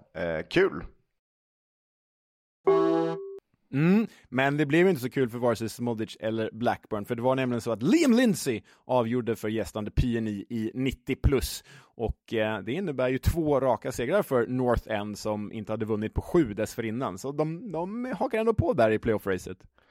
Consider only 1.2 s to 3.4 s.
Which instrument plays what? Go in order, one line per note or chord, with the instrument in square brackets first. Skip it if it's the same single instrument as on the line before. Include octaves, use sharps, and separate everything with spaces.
[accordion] E3 [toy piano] G4